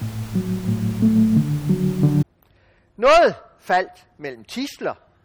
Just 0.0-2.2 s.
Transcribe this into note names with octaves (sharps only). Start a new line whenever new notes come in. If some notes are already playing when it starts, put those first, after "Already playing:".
A2
F#3
A2
A3
D3
F#3
D3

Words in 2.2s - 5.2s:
Noget faldt mellem tisler,